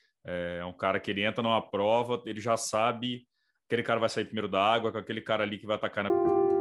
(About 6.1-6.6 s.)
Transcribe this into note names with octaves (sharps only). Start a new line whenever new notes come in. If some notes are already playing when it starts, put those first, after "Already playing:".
Already playing: F4 G4
G4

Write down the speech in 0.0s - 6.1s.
É um cara que ele entra numa prova, ele já sabe aquele cara vai sair primeiro da água, com aquele cara ali que vai atacar na